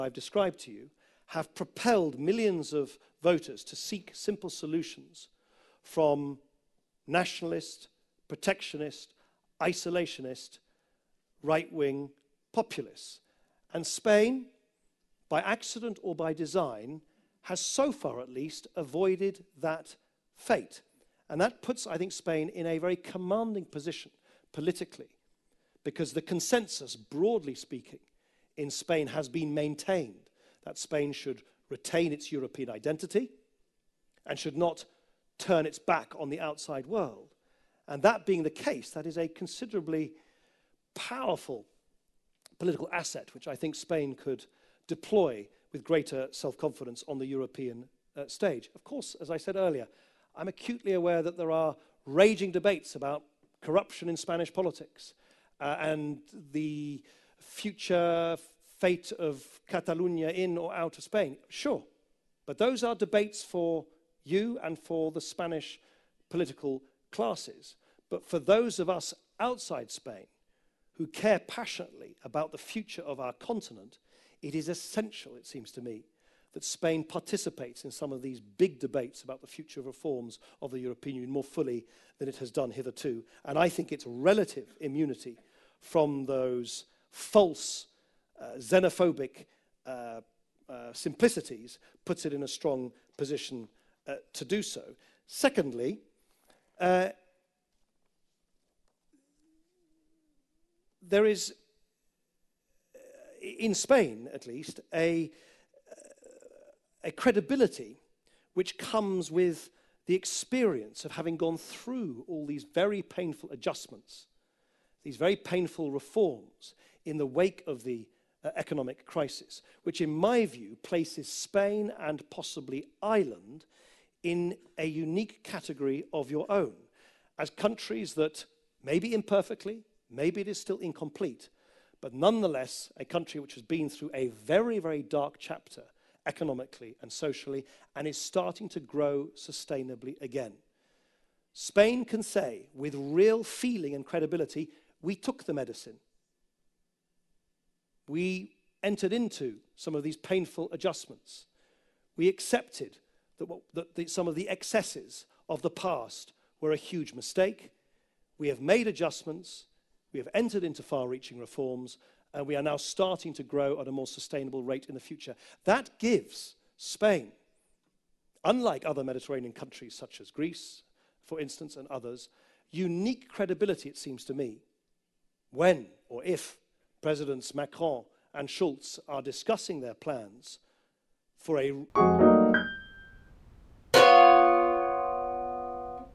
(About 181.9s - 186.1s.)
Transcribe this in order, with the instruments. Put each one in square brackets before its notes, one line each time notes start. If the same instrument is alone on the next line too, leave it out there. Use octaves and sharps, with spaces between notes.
[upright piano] F2 G#3 F#4 G#4 C#6
F#3 G3 A3 A#3 D#4
G6
[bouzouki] B3 F4 G4 C#5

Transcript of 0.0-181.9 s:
I've described to you have propelled millions of voters to seek simple solutions from nationalist, protectionist, isolationist, right wing populists. And Spain, by accident or by design, has so far at least avoided that fate. And that puts, I think, Spain in a very commanding position politically, because the consensus, broadly speaking, in Spain has been maintained that Spain should retain its European identity and should not turn its back on the outside world. And that being the case, that is a considerably powerful political asset which I think Spain could deploy with greater self confidence on the European uh, stage. Of course, as I said earlier, I'm acutely aware that there are raging debates about corruption in Spanish politics uh, and the future fate of Catalonia in or out of Spain. Sure. But those are debates for you and for the Spanish political classes. But for those of us outside Spain who care passionately about the future of our continent, it is essential, it seems to me, that Spain participates in some of these big debates about the future reforms of the European Union more fully than it has done hitherto. And I think its relative immunity from those false, uh, xenophobic uh, uh, simplicities puts it in a strong position uh, to do so. Secondly, uh, there is, uh, in Spain at least, a a credibility which comes with the experience of having gone through all these very painful adjustments, these very painful reforms in the wake of the uh, economic crisis, which, in my view, places Spain and possibly Ireland in a unique category of your own. As countries that, maybe imperfectly, Maybe it is still incomplete, but nonetheless, a country which has been through a very, very dark chapter economically and socially and is starting to grow sustainably again. Spain can say with real feeling and credibility, we took the medicine. We entered into some of these painful adjustments. We accepted that, what, that the, some of the excesses of the past were a huge mistake. We have made adjustments. We have entered into far reaching reforms. And we are now starting to grow at a more sustainable rate in the future. That gives Spain, unlike other Mediterranean countries such as Greece, for instance, and others, unique credibility, it seems to me, when or if Presidents Macron and Schulz are discussing their plans for a,